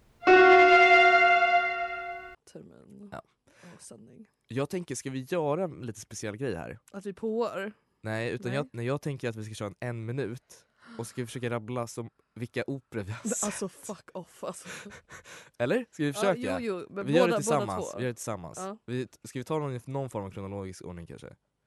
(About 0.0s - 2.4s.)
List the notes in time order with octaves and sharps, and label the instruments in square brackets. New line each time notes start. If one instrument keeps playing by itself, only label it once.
[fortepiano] F#4 [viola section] F5